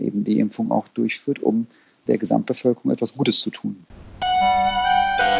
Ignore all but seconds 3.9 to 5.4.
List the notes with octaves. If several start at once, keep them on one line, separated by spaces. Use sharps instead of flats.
F#5
G3
G5
B4 F5 F#5